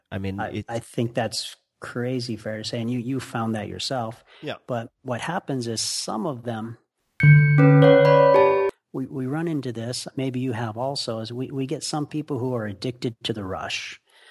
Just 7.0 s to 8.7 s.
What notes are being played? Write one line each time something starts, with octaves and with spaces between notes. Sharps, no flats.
D3 G6 C#7
C#4 B4
B4 C#5 F#5
C#5 D5 B5
G4 A5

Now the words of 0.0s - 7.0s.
I mean, I, I, think that's crazy fair to say, and you you found that yourself. Yeah. But what happens is some of them.